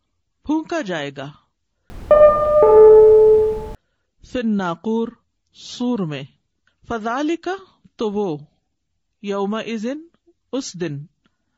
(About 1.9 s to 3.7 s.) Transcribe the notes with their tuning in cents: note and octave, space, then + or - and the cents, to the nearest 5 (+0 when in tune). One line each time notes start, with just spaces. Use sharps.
D5 +40
A4 -30